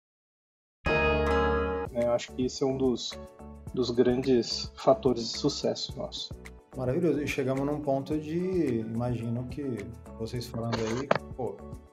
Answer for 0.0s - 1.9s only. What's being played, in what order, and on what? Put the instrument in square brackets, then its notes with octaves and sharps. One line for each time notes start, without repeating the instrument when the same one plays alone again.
[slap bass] D2 [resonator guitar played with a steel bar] A3 [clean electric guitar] G#4 [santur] A#4 D#5
[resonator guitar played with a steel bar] F#2 C#4